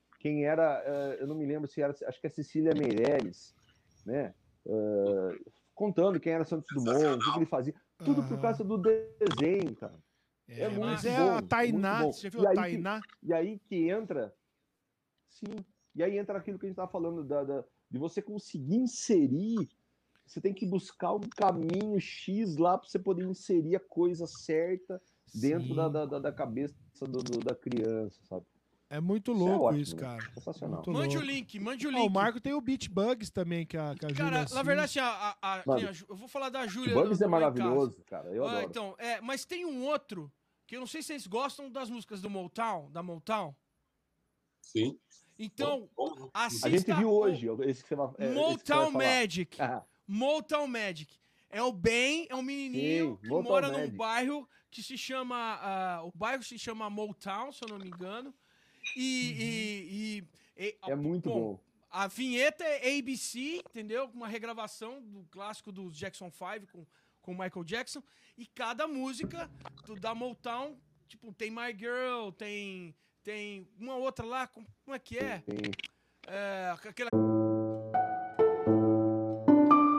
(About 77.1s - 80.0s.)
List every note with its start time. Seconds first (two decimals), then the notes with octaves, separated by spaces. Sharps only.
77.13 A2
77.94 F#5
78.39 A4
78.66 A2
79.48 D4
79.71 D6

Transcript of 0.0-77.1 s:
quem era, ah, eu não me lembro se era, acho que é Cecília Meirelles, né? Ah, contando quem era Santos Dumont, o que, ele fazia. Tudo por causa do desenho, cara. É, É muito mas é bom, a Tainá, você já viu E a aí que- Tainá? E aí que entra. Sim. E aí entra aquilo que a gente estava falando, da, da- de você conseguir inserir. Você tem que buscar um caminho X lá para você poder inserir a coisa certa dentro da, da- da cabeça do, do- da criança, sabe? É muito Isso é louco isso, né? cara. Sensacional. Muito Mande o louco. link, mande o Ah, link. o Marco tem o Beat Bugs também, que a, que a Cara, Júlia na verdade, assim, a, a- a- eu vou falar da Júlia. Bugs do- é maravilhoso, cara. Eu Ah, adoro. então, é, mas tem um outro que eu não sei se vocês gostam das músicas do Motown, da Motown. Sim. Então, Bom, assista A gente viu o hoje. Esse que você vai, é, esse que você Motown. Magic. Ah, Motown Magic. É o Ben, é um menininho Sim, que Motown mora num bairro que se chama. ah, o bairro se chama Motown, se eu não me engano. E. e- e- e- É muito bom. A vinheta é ABC, entendeu? Uma regravação do clássico dos Jackson 5 com com Michael Jackson. E cada música do, da Motown, tipo, tem My Girl, tem. Tem uma outra lá, como como é que é? É, aquela,